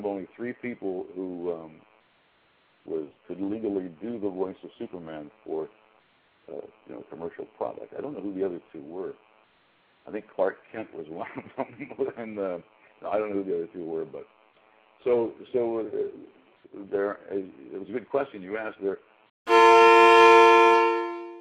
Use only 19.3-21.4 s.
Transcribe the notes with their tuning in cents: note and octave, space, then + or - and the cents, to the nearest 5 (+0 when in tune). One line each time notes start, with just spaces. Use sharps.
F4 -20 A#4 -45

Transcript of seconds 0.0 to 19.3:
of only three people who um, was could legally do the voice of Superman for uh, you know commercial product. I don't know who the other two were. I think Clark Kent was one of them, and uh, I don't know who the other two were. But so so uh, there it was a good question you asked there.